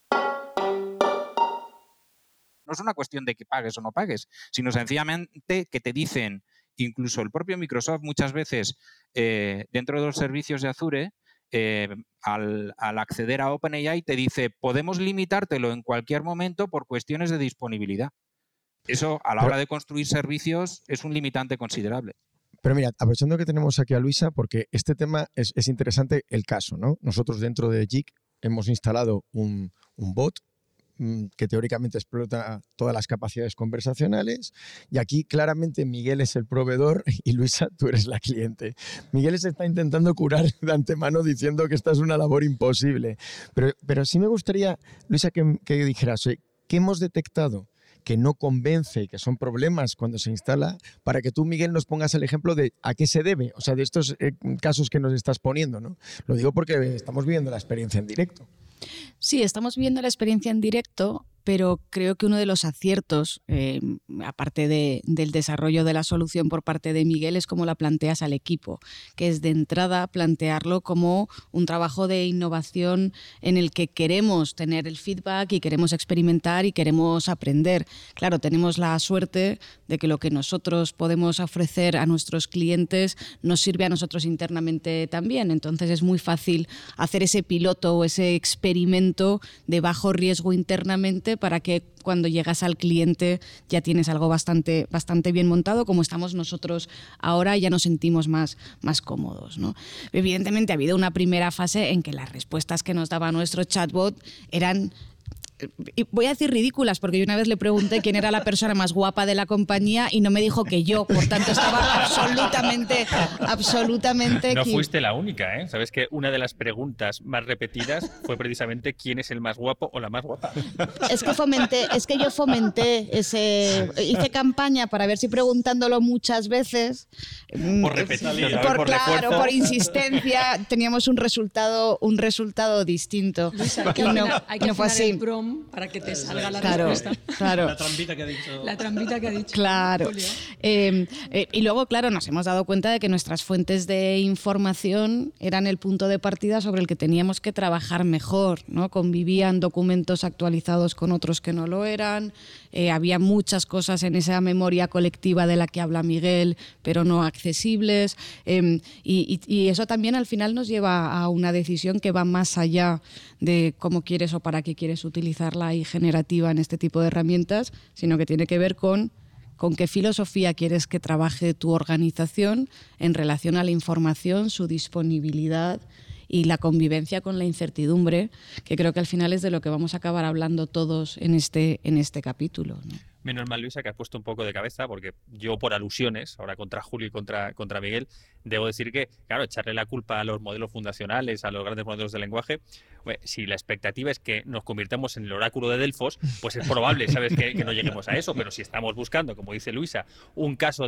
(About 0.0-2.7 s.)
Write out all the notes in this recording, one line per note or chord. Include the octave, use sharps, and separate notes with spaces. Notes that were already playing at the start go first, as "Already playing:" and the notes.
C#4
G3
D5
A#5